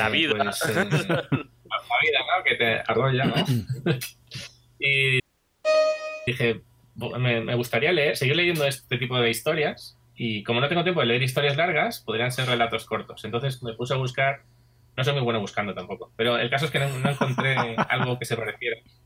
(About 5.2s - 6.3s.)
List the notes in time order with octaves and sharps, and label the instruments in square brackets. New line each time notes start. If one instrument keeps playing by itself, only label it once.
[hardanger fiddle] D#5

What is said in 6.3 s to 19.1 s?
dije, me, me gustaría leer, seguir leyendo este tipo de historias y como no tengo tiempo de leer historias largas, podrían ser relatos cortos. Entonces me puse a buscar, no soy muy bueno buscando tampoco, pero el caso es que no, no encontré algo que se pareciera.